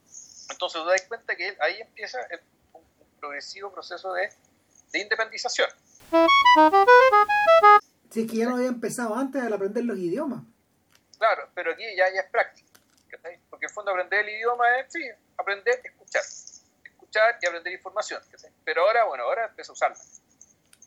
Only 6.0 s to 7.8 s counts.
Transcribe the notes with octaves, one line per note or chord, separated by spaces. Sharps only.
E4
C#6
B5
D#4
G4
B4
C5
G#4
G#5
E5
G#4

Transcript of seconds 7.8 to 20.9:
Sí, es que ya no había empezado antes al aprender los idiomas. Claro, pero aquí ya, ya es práctico. Porque en fondo aprender el idioma es, sí, aprender, escuchar. Escuchar y aprender información. Pero ahora, bueno, ahora empieza a usarla.